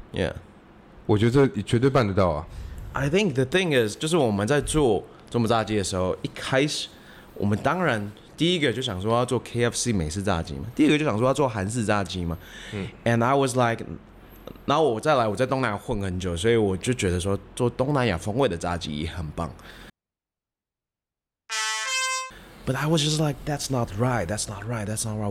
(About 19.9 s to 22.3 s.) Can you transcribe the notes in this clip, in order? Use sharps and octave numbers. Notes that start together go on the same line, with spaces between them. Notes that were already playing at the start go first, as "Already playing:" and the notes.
A3
C5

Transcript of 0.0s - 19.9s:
Yeah，我觉得这绝对办得到啊。I think the thing is，就是我们在做中部炸鸡的时候，一开始 我们当然。第一个就想说要做 KFC 美式炸鸡嘛，第二个就想说要做韩式炸鸡嘛。嗯，And I was like，然后我再来，我在东南亚混很久，所以我就觉得说做东南亚风味的炸鸡也很棒。